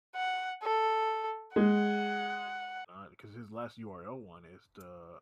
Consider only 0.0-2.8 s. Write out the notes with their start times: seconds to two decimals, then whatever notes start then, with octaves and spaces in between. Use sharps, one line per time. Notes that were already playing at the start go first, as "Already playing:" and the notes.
0.15 F#5
0.63 A4
1.56 G#3 F#5